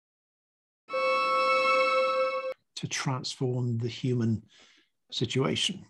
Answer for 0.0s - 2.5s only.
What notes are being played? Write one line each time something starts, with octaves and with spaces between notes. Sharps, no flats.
C5 C#6 E6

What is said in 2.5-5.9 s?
to transform the human situation.